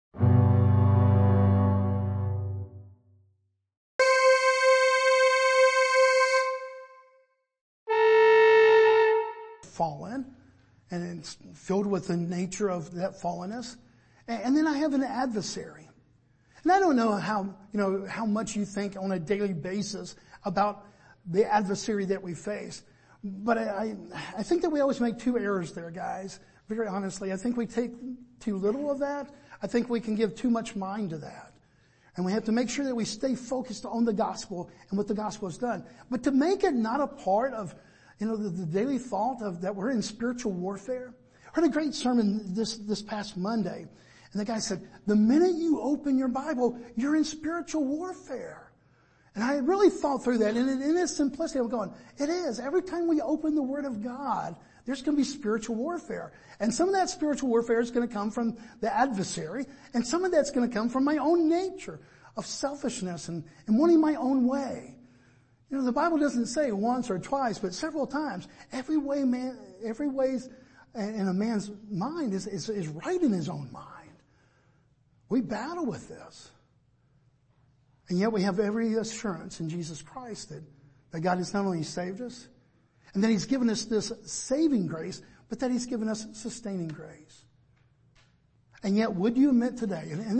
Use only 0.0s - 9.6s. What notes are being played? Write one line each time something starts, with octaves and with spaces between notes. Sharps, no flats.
G2 B2
C5 C#7
A4 A#5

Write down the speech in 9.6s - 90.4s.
fallen and it's filled with the nature of that fallenness. And then I have an adversary. And I don't know how, you know, how much you think on a daily basis about the adversary that we face. But I, I think that we always make two errors there, guys. Very honestly, I think we take too little of that. I think we can give too much mind to that. And we have to make sure that we stay focused on the gospel and what the gospel has done. But to make it not a part of you know, the, the daily thought of that we're in spiritual warfare. I heard a great sermon this, this past Monday. And the guy said, the minute you open your Bible, you're in spiritual warfare. And I really thought through that and in its simplicity, I'm going, it is. Every time we open the Word of God, there's going to be spiritual warfare. And some of that spiritual warfare is going to come from the adversary, and some of that's going to come from my own nature of selfishness and, and wanting my own way. You know, the Bible doesn't say once or twice, but several times, every way man, every way in a man's mind is, is, is right in his own mind. We battle with this. And yet we have every assurance in Jesus Christ that, that God has not only saved us, and that He's given us this saving grace, but that He's given us sustaining grace. And yet would you admit today, and, and